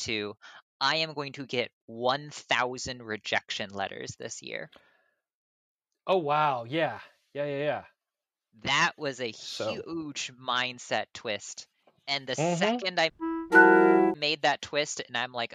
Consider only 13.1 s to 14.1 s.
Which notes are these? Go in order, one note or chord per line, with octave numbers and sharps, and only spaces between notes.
E4
F3 G3 E4 F#4 A#4 A5 F#6